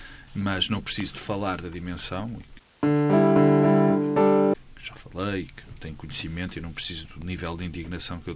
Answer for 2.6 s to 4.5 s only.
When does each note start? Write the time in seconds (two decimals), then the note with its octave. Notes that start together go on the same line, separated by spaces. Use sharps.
2.83 D3
3.10 G3 E4
3.36 D3
3.63 G3 E4
3.90 D3
4.16 G3 D4 A4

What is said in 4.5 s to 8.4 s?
que já falei, que tenho conhecimento e não preciso do nível de indignação que eu